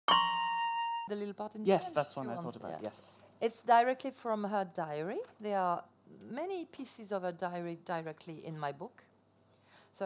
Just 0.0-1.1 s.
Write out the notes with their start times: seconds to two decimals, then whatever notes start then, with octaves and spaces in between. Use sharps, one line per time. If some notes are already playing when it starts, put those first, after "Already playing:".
0.08 A#5 C6 C#6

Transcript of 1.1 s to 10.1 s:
the little part in Yes, French that's one I want. thought about. Yeah. Yes. It's directly from her diary. There are many pieces of her diary directly in my book. So